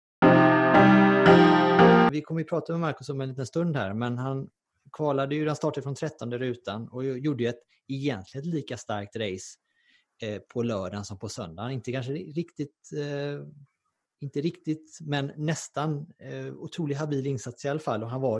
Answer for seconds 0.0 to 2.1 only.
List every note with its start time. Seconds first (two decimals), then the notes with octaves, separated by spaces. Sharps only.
0.22 C3 F3 C4 D#4
0.74 C3 G3 D#4 G4
1.26 F3 D#4 G4
1.79 F3 A#3 G4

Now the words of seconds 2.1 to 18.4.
vi kommer att prata med Marcus om en liten stund här, men han kvalade ju, han startade från 13 rutan och gjorde ju ett egentligen lika starkt race eh, på lördagen som på söndagen. Inte kanske riktigt, eh, inte riktigt, men nästan eh, otroligt habil insats i alla fall. Och han var